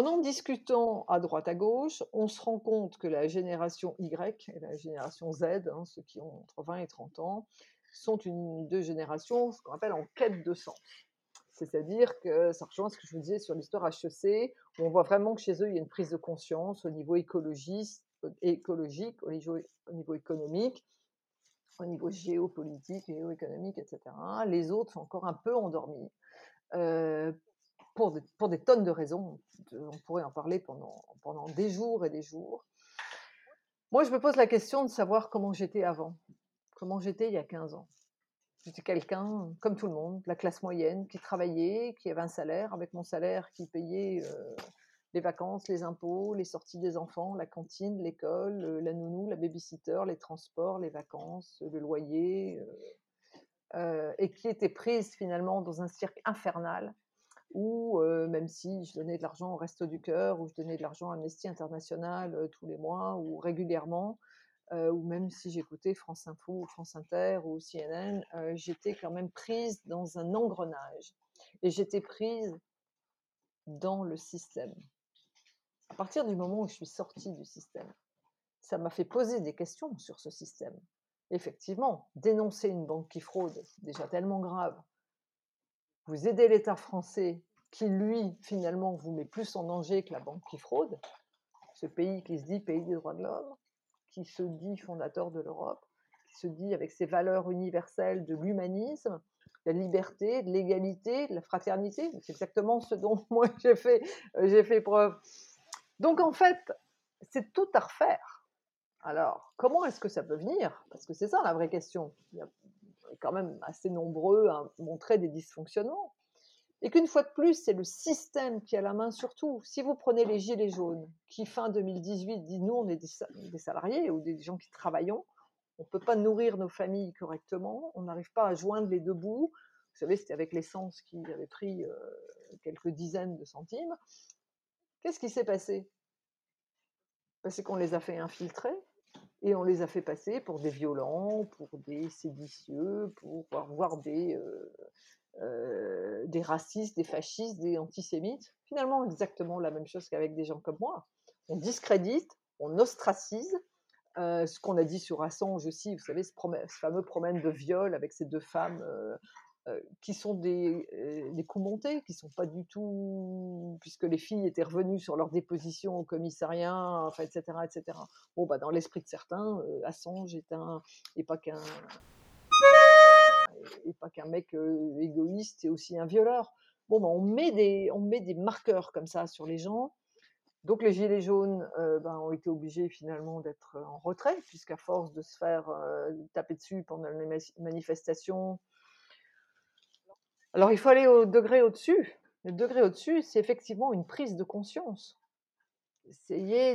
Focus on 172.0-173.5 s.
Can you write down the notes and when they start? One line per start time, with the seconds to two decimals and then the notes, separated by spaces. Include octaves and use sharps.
172.52 D#6
172.63 C#5
172.73 D#5